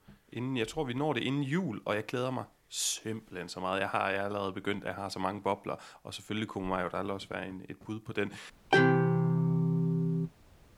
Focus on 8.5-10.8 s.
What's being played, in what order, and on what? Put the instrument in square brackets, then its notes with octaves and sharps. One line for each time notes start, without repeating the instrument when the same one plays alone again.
[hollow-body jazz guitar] C3 E3 G4 G5